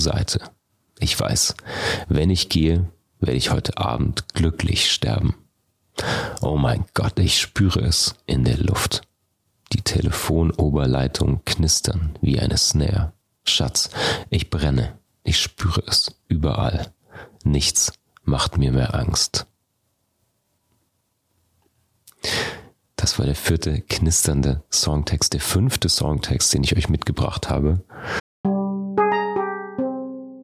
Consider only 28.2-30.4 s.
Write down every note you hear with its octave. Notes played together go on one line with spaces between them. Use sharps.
G3
G#4
A#5
G4
C4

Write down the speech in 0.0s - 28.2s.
Seite. Ich weiß, wenn ich gehe, werde ich heute Abend glücklich sterben. Oh mein Gott, ich spüre es in der Luft. Die Telefonoberleitungen knistern wie eine Snare. Schatz, ich brenne. Ich spüre es überall. Nichts macht mir mehr Angst. Das war der vierte knisternde Songtext. Der fünfte Songtext, den ich euch mitgebracht habe,